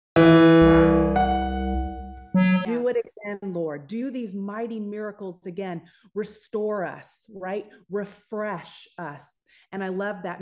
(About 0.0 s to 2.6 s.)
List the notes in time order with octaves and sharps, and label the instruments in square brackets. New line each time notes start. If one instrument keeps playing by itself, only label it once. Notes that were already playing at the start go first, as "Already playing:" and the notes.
[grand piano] E3
[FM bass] C2
[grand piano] F#5
[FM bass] F#3